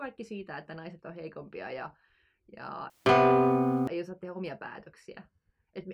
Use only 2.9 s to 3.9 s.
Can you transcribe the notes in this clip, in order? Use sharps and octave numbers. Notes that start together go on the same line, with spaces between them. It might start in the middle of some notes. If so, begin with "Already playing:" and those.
C3 B3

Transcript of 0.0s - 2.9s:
kaikki siitä, että naiset on heikompia ja, ja